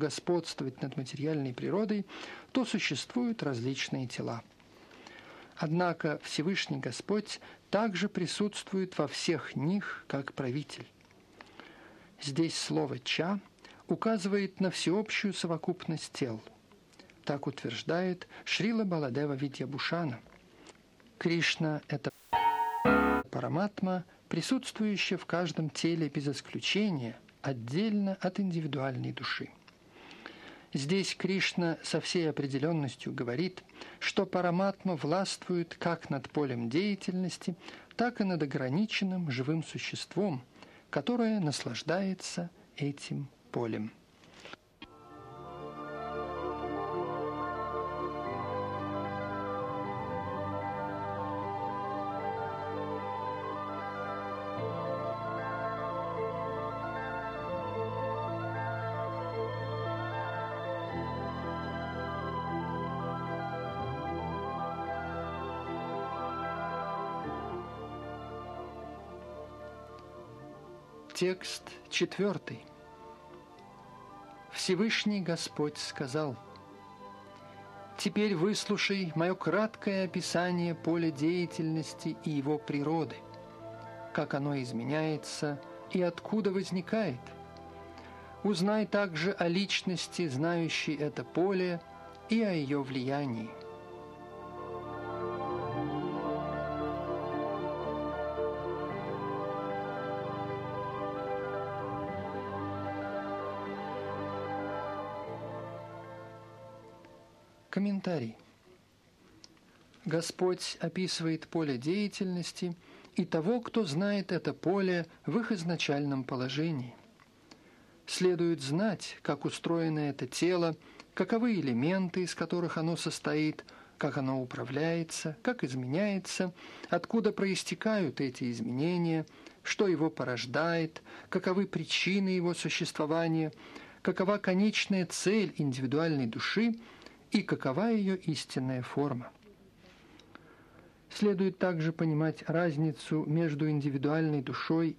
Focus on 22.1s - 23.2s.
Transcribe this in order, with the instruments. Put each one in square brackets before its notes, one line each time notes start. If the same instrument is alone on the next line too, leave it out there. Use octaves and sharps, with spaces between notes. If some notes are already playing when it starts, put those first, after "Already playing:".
[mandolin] A4 F#5 G#5 [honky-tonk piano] A#5
[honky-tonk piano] C#2 D#6 [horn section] B3 [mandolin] E5 A5 F6